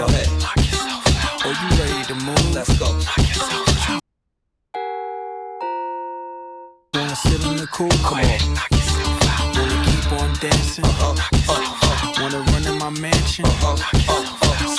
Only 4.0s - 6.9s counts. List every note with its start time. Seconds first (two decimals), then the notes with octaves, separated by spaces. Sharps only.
4.74 G4 A#4 F#5 G#5
5.61 F4 C5 A#5